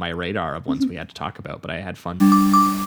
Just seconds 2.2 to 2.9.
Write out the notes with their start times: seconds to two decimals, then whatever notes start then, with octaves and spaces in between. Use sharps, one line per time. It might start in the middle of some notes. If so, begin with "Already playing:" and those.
Already playing: G3 D4
2.32 D6
2.53 D6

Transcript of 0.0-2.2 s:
my radar of ones we had to talk about, but I had fun